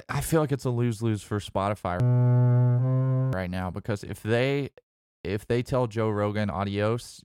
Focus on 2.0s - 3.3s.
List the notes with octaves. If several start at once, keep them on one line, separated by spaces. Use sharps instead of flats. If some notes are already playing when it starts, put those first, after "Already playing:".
Already playing: B2
C3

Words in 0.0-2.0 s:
i feel like it's a lose-lose for spotify